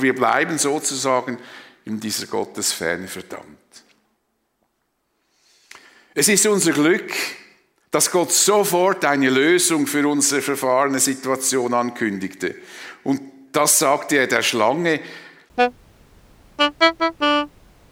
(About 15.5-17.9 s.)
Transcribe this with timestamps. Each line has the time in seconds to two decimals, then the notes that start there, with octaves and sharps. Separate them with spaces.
15.59 B3
16.60 D4
16.81 E4
17.01 E4
17.22 D4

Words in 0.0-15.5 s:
wir bleiben sozusagen in dieser Gottesferne verdammt. Es ist unser Glück, dass Gott sofort eine Lösung für unsere verfahrene Situation ankündigte. Und das sagte er der Schlange,